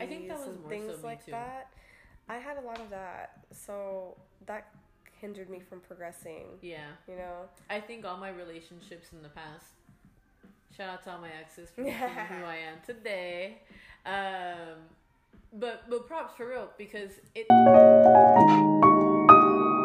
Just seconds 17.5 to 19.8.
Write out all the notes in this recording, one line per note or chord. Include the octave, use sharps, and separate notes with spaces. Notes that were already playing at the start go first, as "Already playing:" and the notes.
Already playing: A#2 A#3 F#5
C#5
D#5
F#5
G#5
F#5
D#3 G#3 A#5
C#6
D#6